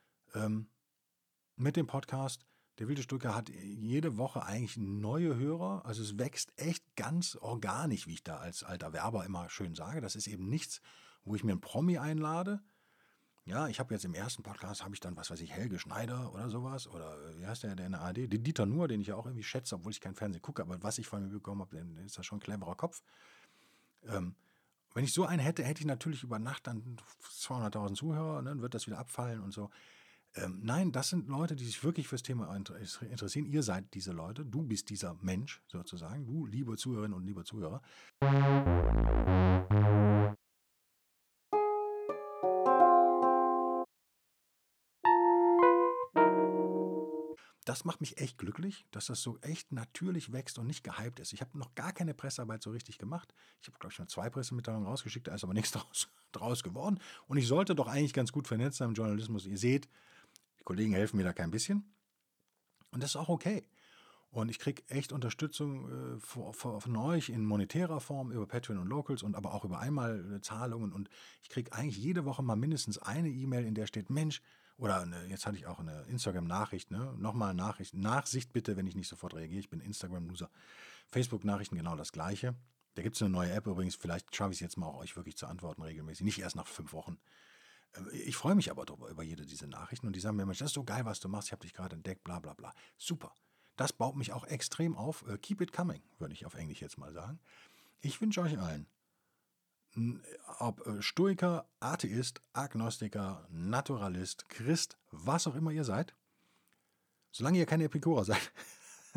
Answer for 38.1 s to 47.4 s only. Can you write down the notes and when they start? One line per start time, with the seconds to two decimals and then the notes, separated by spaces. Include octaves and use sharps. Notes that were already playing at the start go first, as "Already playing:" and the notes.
38.22 C#3
38.66 F2
38.83 A1
39.27 F#2
39.70 G#2
41.53 G#4
42.09 D5
42.43 F#3
42.66 C4
42.80 F4
43.22 C4
45.05 F4 A5 A#5
45.59 B4 C6
46.16 F#3 D#4 E4 A#4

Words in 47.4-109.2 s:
das macht mich echt glücklich, dass das so echt natürlich wächst und nicht gehypt ist. Ich habe noch gar keine Pressearbeit so richtig gemacht. Ich habe, glaube ich, schon zwei Pressemitteilungen rausgeschickt, da ist aber nichts draus, draus geworden. Und ich sollte doch eigentlich ganz gut vernetzt sein im Journalismus. Ihr seht, die Kollegen helfen mir da kein bisschen. Und das ist auch okay. Und ich kriege echt Unterstützung äh, von euch in monetärer Form über Patreon und Locals und aber auch über Einmalzahlungen. Und ich kriege eigentlich jede Woche mal mindestens eine E-Mail, in der steht, Mensch, oder eine, jetzt hatte ich auch eine Instagram-Nachricht, ne? Nochmal Nachricht. Nachsicht bitte, wenn ich nicht sofort reagiere. Ich bin Instagram-Loser. Facebook-Nachrichten genau das gleiche. Da gibt es eine neue App übrigens. Vielleicht schaffe ich es jetzt mal auch euch wirklich zu antworten regelmäßig. Nicht erst nach fünf Wochen. Äh, ich freue mich aber darüber, über jede dieser Nachrichten und die sagen mir immer, das ist so geil, was du machst, ich habe dich gerade entdeckt, bla bla bla. Super. Das baut mich auch extrem auf. Äh, keep it coming, würde ich auf Englisch jetzt mal sagen. Ich wünsche euch allen ob äh, Stoiker, Atheist, Agnostiker, Naturalist, Christ, was auch immer ihr seid, solange ihr keine Epikurer seid.